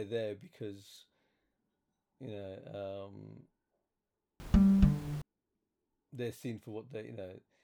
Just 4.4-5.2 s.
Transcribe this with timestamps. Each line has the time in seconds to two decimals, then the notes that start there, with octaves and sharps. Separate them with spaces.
4.54 G3
4.82 D3